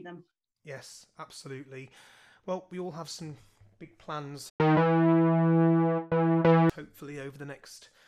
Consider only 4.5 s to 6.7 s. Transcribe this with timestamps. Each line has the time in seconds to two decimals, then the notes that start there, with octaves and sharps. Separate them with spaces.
4.60 D#3
4.77 E3
6.12 E3
6.45 E3